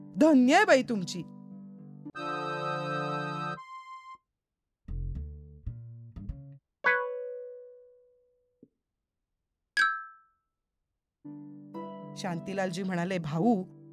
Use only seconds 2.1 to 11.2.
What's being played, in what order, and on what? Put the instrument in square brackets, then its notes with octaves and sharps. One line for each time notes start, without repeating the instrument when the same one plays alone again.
[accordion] D3 F3 D#6 E6 G6
C6
[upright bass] F1
D2
A#2
G2
C#3
[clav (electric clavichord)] B4 C#5
[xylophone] E6 G6 G#6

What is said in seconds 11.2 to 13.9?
शांतीलालजी म्हणाले भाऊ